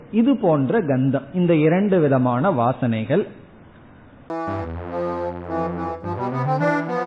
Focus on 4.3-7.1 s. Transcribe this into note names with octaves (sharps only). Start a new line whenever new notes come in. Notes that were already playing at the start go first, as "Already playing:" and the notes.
Already playing: E3
G2
E2
F2
F3
E3
E3
G2 F3
B2 G3
C3 B3
D3 C4
E3 D4
F3 B3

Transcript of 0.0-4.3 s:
இது போன்ற கந்தம். இந்த இரண்டு விதமான வாசனைகள்.